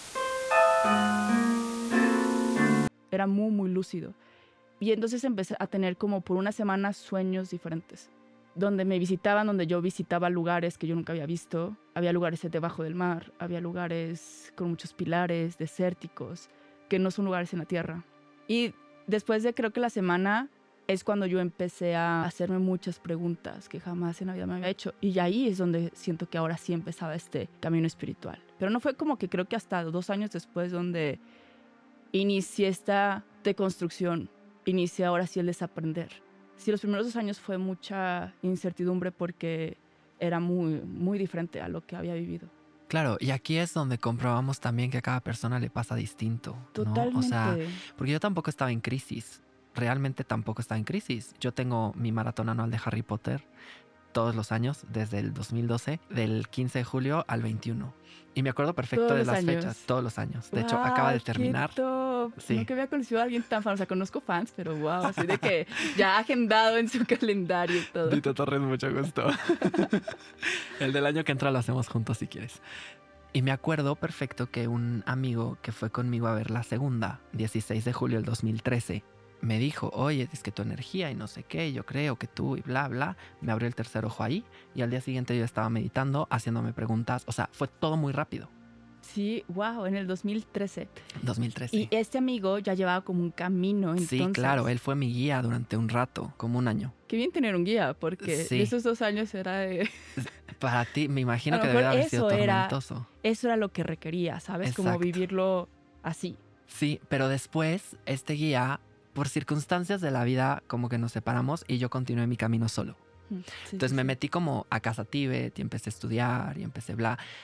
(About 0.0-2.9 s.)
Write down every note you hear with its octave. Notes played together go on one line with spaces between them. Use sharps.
C5
E5 F#5 A5 D#6 E6
G#2 F4 D#6 F#6
A#3
A#3 C4 F4 F#4 A4 B4
D3 A3 D4